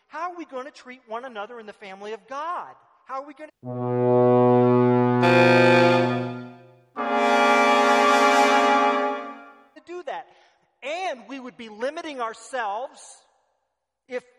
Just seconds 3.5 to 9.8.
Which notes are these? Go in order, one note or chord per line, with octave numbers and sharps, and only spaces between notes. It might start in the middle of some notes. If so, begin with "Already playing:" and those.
B2
F3
A#3 C4 C#4 G#4 D5 D6